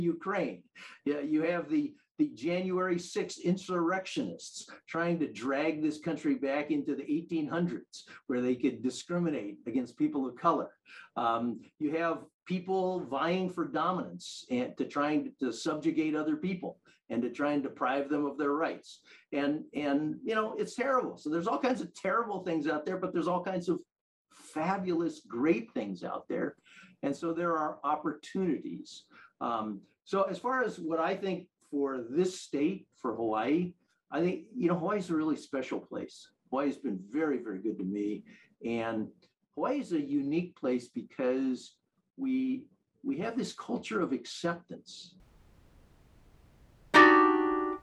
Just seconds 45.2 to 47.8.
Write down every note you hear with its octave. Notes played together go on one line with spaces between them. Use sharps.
D4 D#4 F#4 G4 D5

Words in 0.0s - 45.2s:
Ukraine. You have the the January 6th insurrectionists trying to drag this country back into the 1800s, where they could discriminate against people of color. Um, you have people vying for dominance and to trying to subjugate other people and to try and deprive them of their rights. And and you know it's terrible. So there's all kinds of terrible things out there, but there's all kinds of fabulous, great things out there. And so there are opportunities. Um, so as far as what I think for this state, for Hawaii, I think, you know, Hawaii's a really special place. Hawaii's been very, very good to me. And Hawaii is a unique place because we we have this culture of acceptance